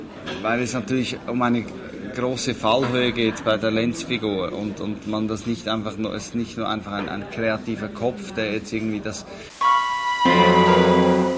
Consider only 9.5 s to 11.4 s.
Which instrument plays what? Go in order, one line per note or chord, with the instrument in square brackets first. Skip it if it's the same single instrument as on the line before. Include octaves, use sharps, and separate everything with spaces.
[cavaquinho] F5 C#6 [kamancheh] B5
[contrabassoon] F2 [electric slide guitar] F#3 C4 [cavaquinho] F4
[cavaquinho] E4 A#4 B4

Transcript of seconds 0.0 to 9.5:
weil es natürlich um eine große Fallhöhe geht bei der Lenzfigur und, und man das nicht einfach nur, es ist nicht nur einfach ein, ein kreativer Kopf, der jetzt irgendwie das